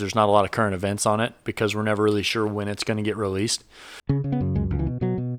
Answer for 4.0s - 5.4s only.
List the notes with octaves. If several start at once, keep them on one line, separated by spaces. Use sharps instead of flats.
C#3 C#4
C#3
B3
F#2
C#2 G#3
C#2
E3
B2
B2 F#3
B2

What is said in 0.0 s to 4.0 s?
There's not a lot of current events on it because we're never really sure when it's going to get released.